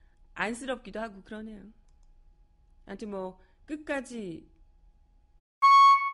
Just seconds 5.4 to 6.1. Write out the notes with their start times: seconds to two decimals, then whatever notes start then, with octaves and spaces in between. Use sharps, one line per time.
5.63 C#6